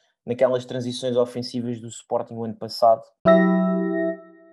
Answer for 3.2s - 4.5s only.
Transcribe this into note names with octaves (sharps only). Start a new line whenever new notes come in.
F#3 E4 G4 E5 A#6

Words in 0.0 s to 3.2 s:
naquelas transições ofensivas do Sporting o ano passado.